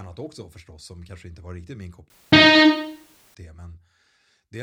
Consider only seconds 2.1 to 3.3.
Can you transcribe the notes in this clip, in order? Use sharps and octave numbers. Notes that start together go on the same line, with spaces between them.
D#4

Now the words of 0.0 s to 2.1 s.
annat också förstås som kanske inte var riktigt min kopp